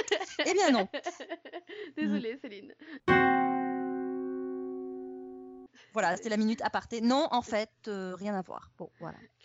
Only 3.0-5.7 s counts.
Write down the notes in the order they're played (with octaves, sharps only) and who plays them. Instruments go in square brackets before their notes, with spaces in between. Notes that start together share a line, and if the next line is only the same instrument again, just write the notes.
[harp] C4 F#4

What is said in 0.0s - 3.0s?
Eh bien non. Désolée, Céline.